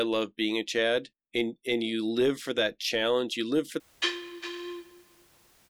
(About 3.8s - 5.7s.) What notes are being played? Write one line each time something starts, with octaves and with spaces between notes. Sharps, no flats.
F4
F4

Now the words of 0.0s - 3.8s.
love being a Chad, and, and you live for that challenge, you live for